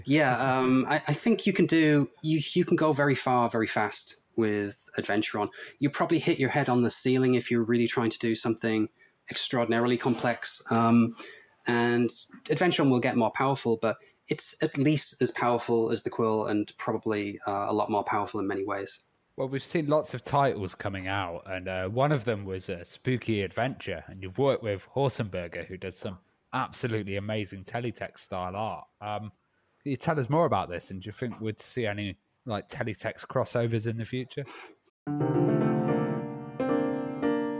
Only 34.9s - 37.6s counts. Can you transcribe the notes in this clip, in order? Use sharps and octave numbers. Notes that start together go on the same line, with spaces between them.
D3
C3 D#3
D3 F3
F3 A3
A3 C4
A#3 D4
C4
A#3 D4
A#3 D4